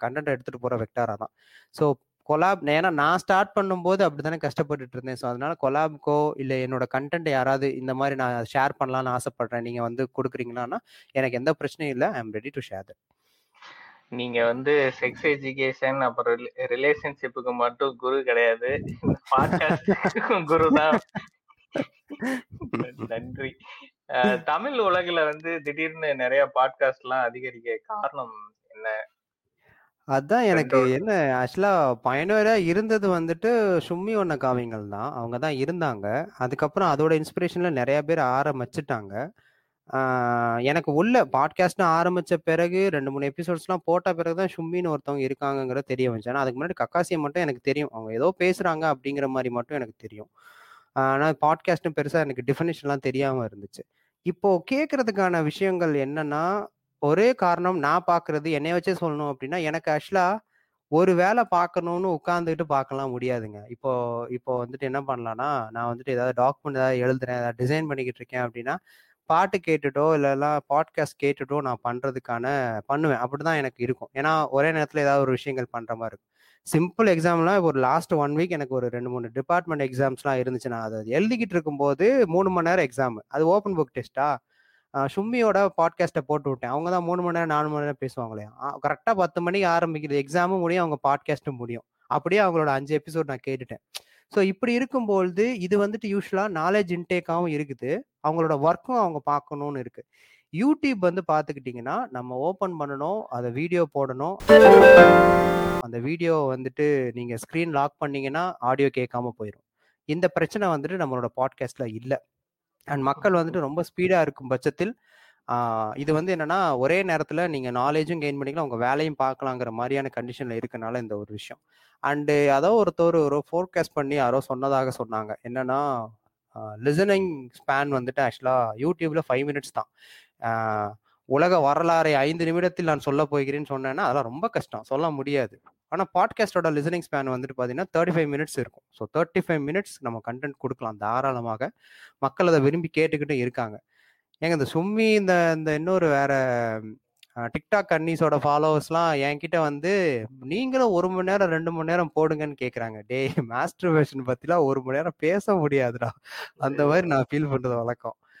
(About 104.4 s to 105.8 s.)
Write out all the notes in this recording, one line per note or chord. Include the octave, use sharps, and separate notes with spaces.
A3 A4 D5
C5
G3 G4
A#4
G3 G4 C5
F3 F4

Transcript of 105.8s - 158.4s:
அந்த வீடியோ வந்துட்டு நீங்கள் ஸ்க்ரீன் லாக் பண்ணீங்கன்னா ஆடியோ கேட்காம போயிடும் இந்த பிரச்சனை வந்துட்டு நம்மளோட பாட்காஸ்ட்டில் இல்லை. அண்ட் மக்கள் வந்துட்டு ரொம்ப ஸ்பீடாக இருக்கும் பட்சத்தில் இது வந்து என்னன்னா ஒரே நேரத்தில் நீங்கள் நாலேஜும் கெயின் பண்ணிக்கலாம் உங்கள் வேலையும் பார்க்கலாங்கிற மாதிரியான கண்டிஷனில் இருக்கனால இந்த ஒரு விஷயம். அண்டு அதோ ஒருத்தர் ஒரு ஃபோர்காஸ்ட் பண்ணி யாரோ சொன்னதாக சொன்னாங்க. என்னன்னா லிசனிங் ஸ்பேன் வந்துட்டு ஆக்சுவலாக யூடியூப்ல ஃபைவ் மினிட்ஸ் தான். உலக வரலாறை ஐந்து நிமிடத்தில் நான் சொல்ல போகிறேன்னு சொன்னேன்னா அதெல்லாம் ரொம்ப கஷ்டம். சொல்ல முடியாது. ஆனால் பாட்காஸ்டோட லிசனிங் ஸ்பேன் வந்துட்டு பார்த்தீங்கன்னா தேர்ட்டி ஃபைவ் மினிட்ஸ் இருக்கும். ஸோ தேர்ட்டி ஃபைவ் மினிட்ஸ் நம்ம கண்டென்ட் கொடுக்கலாம் தாராளமாக. மக்கள் அதை விரும்பி கேட்டுக்கிட்டு இருக்காங்க. ஏங்க இந்த சும்மி இந்த இந்த இன்னொரு வேற டிக்டாக் கன்னிஸோட ஃபாலோவர்ஸ்லாம் என்கிட்ட வந்து நீங்களும் ஒரு மணி நேரம் ரெண்டு மணி நேரம் போடுங்கன்னு கேட்குறாங்க டே மாஸ்டர் வெர்ஷன் பற்றிலாம் ஒரு மணி நேரம் பேச முடியாதுடா. அந்த மாதிரி நான் ஃபீல் பண்ணுறது வழக்கம்.